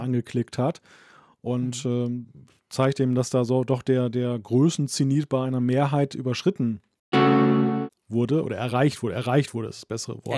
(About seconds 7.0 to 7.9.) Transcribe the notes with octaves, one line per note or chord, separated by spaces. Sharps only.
C#3 A3 F#4